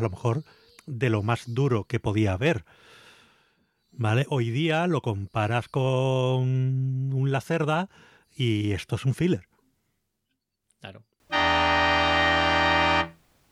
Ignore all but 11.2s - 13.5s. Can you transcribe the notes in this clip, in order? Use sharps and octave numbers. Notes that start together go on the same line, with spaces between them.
E2 D4 D#5 G5 A#5